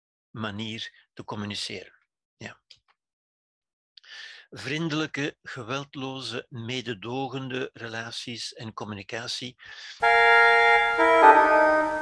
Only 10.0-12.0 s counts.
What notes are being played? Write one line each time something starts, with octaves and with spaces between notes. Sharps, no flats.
A#4 F5 G#5
E4 A#4
D4 G4 A4 D#5
D#4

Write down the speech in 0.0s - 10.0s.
manier te communiceren. Ja. Vriendelijke, geweldloze, mededogende relaties en communicatie